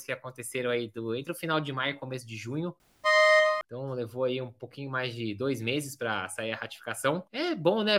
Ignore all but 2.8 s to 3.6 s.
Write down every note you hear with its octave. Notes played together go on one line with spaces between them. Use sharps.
D#5 C6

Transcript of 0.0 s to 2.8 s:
que aconteceram aí do, entre o final de maio e começo de junho.